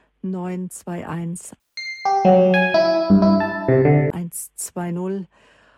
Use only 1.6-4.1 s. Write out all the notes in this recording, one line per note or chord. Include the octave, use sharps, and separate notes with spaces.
C7
G4
F#3
G#5
E4
G2
E4
A5
C3
D3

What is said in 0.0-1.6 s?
921